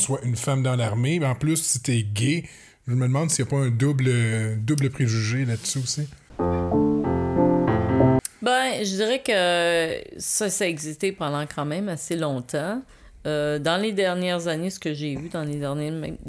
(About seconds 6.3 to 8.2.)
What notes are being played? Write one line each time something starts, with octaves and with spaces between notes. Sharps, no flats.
F2
D3 A3
F2 C3
F3 D4
F2 A2
C3
C3